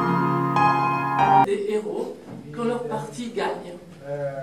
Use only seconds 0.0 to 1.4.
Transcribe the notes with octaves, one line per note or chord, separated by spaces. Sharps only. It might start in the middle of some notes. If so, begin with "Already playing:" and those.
Already playing: C#3 F3 A#3 C6 D#6
G#5 C6
C#3 G3 A#3 G5 A#5